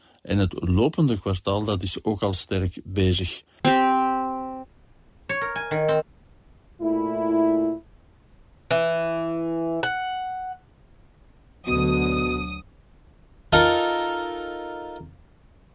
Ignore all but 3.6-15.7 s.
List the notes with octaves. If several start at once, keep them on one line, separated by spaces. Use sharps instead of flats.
C4 G4
C#5
A#4
G#5
D#3
C4
A#2 A3 E4
E3
F#5
D2 B2 D3 F#3 D#6
D#4 F4 A4 A#4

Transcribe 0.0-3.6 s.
En het lopende kwartaal dat is ook al sterk bezig.